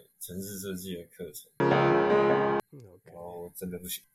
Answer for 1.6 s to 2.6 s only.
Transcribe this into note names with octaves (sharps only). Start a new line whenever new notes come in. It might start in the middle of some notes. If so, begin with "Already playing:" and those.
Already playing: C#3 F3 G#3 A#4 A#5
C#2
C#3
G#3
C#2